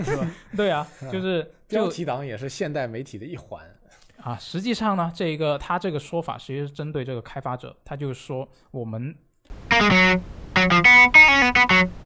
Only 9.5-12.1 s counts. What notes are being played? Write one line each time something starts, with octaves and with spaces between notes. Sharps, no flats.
A#3
G#3
F#3
F#3
F3
B3
D#4
C#4
B3
B3
F#3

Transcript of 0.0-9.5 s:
是吧？对啊，就是就标题党也是现代媒体的一环。啊，实际上呢，这个他这个说法其实是针对这个开发者，他就是说我们